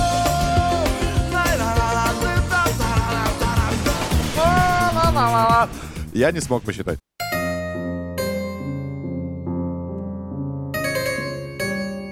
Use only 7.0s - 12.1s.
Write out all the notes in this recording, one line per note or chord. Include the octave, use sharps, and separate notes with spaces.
F5
F2 D#5
F2
G3 C5
C#3
F2
F2
G3
C#3
C#2 D#5
C#5
C5
C#5
C#2
G3 C#5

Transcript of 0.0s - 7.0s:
Я не смог посчитать.